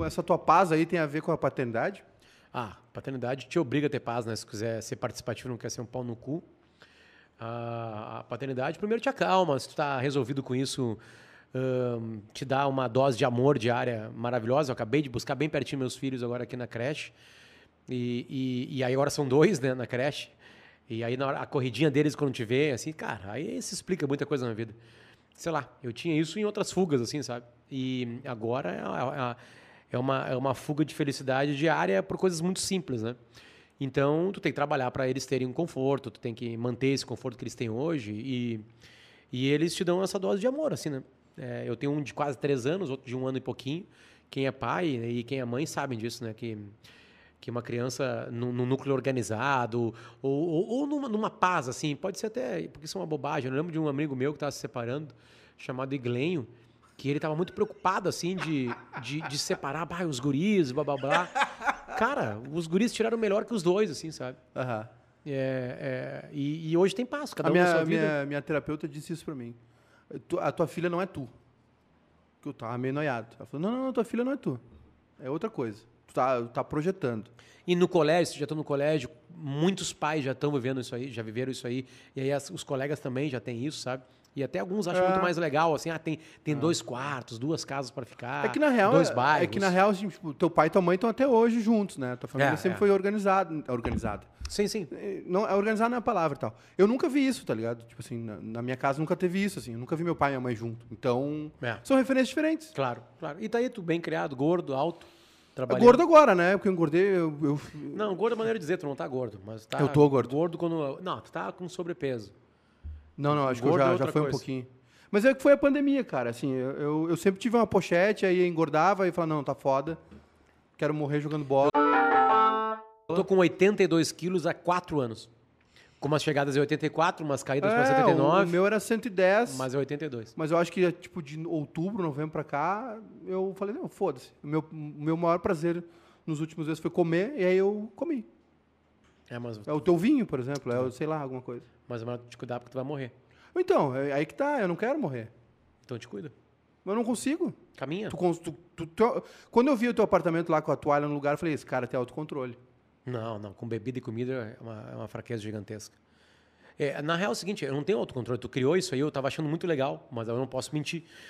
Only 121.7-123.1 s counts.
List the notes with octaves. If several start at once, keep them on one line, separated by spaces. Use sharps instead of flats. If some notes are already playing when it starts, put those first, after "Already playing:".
D4 A4
B4
C3 A#4
C3 A4
A3 A4